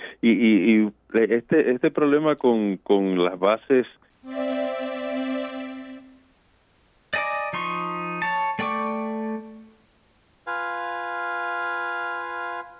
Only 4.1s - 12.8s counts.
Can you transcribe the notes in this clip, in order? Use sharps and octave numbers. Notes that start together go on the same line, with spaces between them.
C4 D5 E5
D5 D#5 G#5 A#5 D6
F3 D#4 C6 C#6
C#5 A5
A3 D5 G5 C#6 D6
F4 B4 F5 G#5